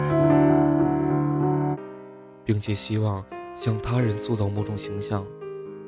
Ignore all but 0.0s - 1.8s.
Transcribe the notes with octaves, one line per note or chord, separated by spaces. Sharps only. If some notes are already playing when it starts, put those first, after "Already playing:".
Already playing: D2
E4
D3 F#3
D4
D2
D3 F#3
D2
D3 F#3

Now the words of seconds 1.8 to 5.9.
并且希望向他人塑造某种形象，